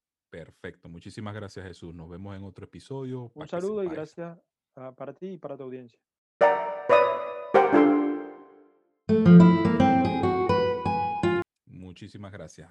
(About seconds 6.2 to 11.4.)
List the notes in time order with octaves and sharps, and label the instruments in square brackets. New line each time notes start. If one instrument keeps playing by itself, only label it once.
[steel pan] A#4 D5 E5 F#5 G5 A#5
B4 C#5 D5 E5 D#6
G4 A#4 C5 F#5 G5
D4 F4 A4 C6
[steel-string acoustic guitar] A3
F3
E4
A#3
C4
G#4
F#4
B4
G#5
F4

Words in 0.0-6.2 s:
Perfecto. Muchísimas gracias, Jesús. Nos vemos en otro episodio. Un saludo y gracias para ti y para tu audiencia.